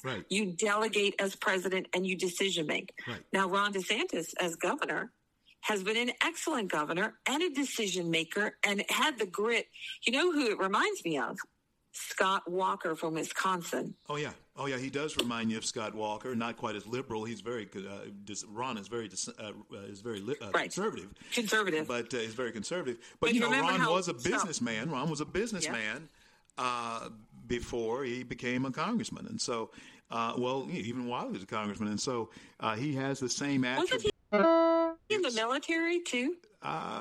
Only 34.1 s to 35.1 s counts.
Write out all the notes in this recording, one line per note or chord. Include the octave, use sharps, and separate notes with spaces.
G#3
G3
E4